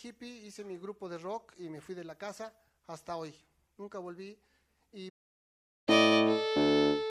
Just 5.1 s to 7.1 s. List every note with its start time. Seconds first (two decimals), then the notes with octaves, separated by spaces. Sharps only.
5.88 A2 D5 D#5
6.26 A4
6.56 D2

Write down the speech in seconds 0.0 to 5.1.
hippie, hice mi grupo de rock y me fui de la casa hasta hoy. Nunca volví y